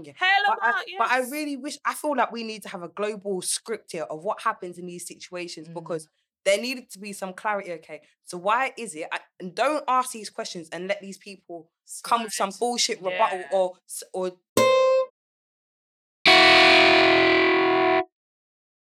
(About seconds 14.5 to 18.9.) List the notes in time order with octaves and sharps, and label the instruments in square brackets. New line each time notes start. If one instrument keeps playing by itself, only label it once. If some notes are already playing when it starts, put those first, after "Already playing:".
[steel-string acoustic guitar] C5
[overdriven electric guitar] E4 F#4